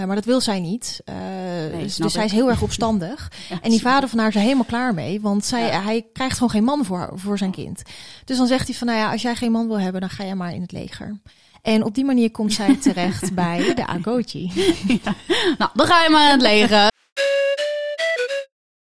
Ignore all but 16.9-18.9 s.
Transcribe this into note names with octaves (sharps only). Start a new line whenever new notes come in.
C#5
D5
E5
B4
C#5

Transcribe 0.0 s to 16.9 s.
Uh, maar dat wil zij niet. Uh, nee, dus, dus zij is heel erg opstandig. en die vader van haar is er helemaal klaar mee. Want zij, hij krijgt gewoon geen man voor, voor zijn kind. Dus dan zegt hij van, nou ja, als jij geen man wil hebben, dan ga jij maar in het leger. En op die manier komt zij terecht bij de Agochi. Ja. Nou, dan ga je maar aan het leger.